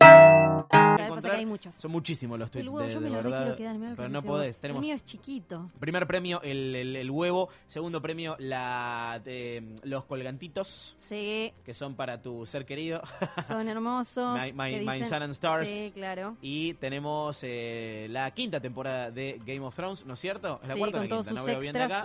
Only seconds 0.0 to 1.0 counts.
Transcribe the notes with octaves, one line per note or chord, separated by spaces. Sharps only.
F#2 D#3 E5
D#3 G#3